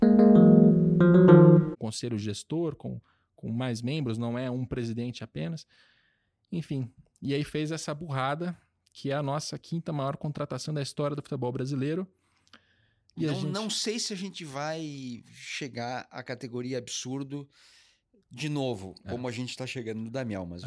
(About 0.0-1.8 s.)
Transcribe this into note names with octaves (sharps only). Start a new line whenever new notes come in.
G#3 A#3
G#3 A#3
E3 F#3
F3
F#3
D#3 F3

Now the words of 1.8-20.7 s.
conselho gestor com, com mais membros, não é um presidente apenas. Enfim, e aí fez essa burrada, que é a nossa quinta maior contratação da história do futebol brasileiro. E a não, gente... não sei se a gente vai chegar à categoria absurdo de novo, como a gente está chegando no Damião, mas É.